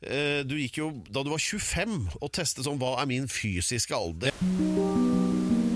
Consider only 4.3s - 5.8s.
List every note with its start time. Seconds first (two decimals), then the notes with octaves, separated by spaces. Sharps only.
4.41 F#3
4.59 D#4
4.77 G4
4.96 B3
5.13 F#3
5.32 D#4
5.50 A#3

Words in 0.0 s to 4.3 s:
du gikk jo da du var 25 og testet sånn hva er min fysiske alder.